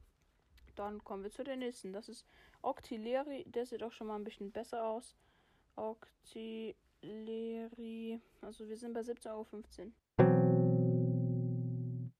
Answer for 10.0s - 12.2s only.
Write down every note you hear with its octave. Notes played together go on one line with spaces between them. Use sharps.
B2 E3 F#3 C4